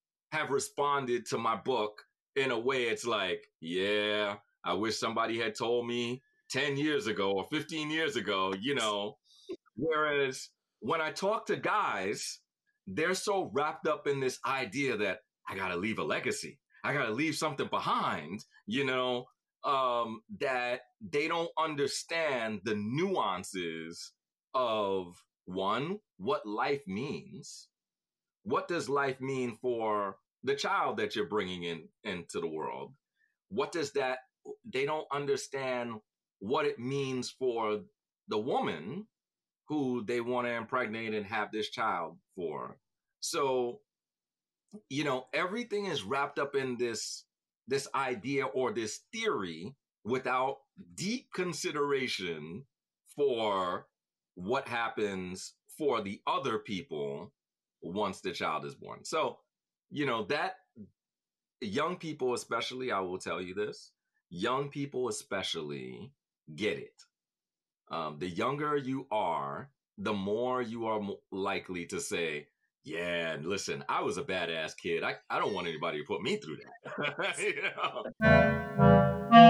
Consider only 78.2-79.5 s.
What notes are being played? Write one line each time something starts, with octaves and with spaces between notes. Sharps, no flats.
E2 C#3 E3 G3 A3
E2 C#3 E3 G3
E3 A#3